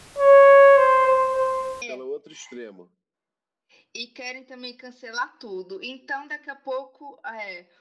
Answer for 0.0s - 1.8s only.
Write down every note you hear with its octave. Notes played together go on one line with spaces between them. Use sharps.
C#5
C5
C5
C5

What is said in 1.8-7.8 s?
é. pelo outro extremo. E querem também cancelar tudo. Então, daqui a pouco, é,